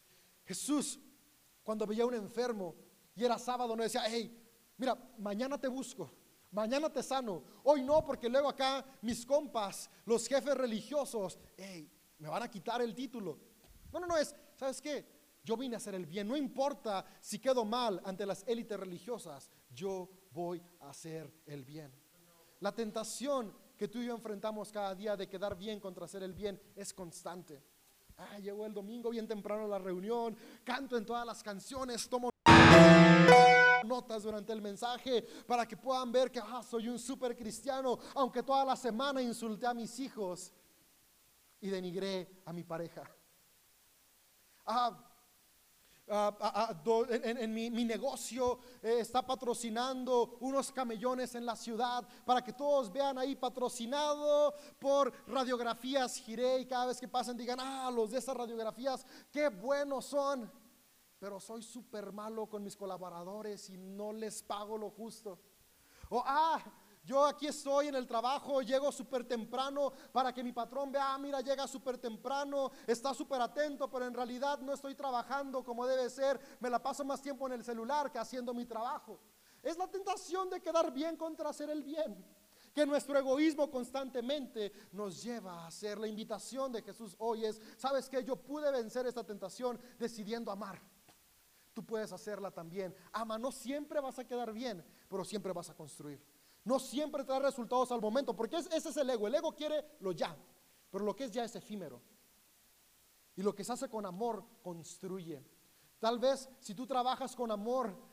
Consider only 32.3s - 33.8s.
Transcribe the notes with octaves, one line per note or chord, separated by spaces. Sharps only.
G1 E2 A2 A#5
E3 F3 E5
B4 F#5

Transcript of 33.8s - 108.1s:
notas durante el mensaje para que puedan ver que ah, soy un super cristiano, aunque toda la semana insulté a mis hijos y denigré a mi pareja. Ah, En, mi, negocio eh, está patrocinando unos camellones en la ciudad para que todos vean ahí patrocinado por radiografías Giré y cada vez que pasen digan, ah, los de esas radiografías, qué buenos son. Pero soy súper malo con mis colaboradores y no les pago lo justo. O, ah, yo aquí estoy en el trabajo, llego súper temprano para que mi patrón vea, ah, mira, llega súper temprano, está súper atento, pero en realidad no estoy trabajando como debe ser, me la paso más tiempo en el celular que haciendo mi trabajo. Es la tentación de quedar bien contra hacer el bien. Que nuestro egoísmo constantemente nos lleva a hacer. La invitación de Jesús hoy es, ¿sabes que Yo pude vencer esta tentación decidiendo amar. Tú puedes hacerla también. Ama, no siempre vas a quedar bien, pero siempre vas a construir. No siempre trae resultados al momento, porque ese es el ego. El ego quiere lo ya, pero lo que es ya es efímero. Y lo que se hace con amor construye. Tal vez si tú trabajas con amor,